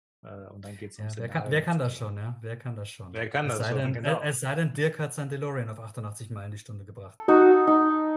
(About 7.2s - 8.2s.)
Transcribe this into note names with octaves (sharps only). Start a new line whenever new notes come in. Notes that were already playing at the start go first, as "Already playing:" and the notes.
Already playing: A4
D#4 F#4
D#4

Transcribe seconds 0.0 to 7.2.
Äh, und dann geht es um ja, wer, kann, wer kann das schon, ja? Wer kann das schon? Wer kann es das schon, denn, genau. Es sei denn, Dirk hat sein DeLorean auf 88 Meilen die Stunde gebracht.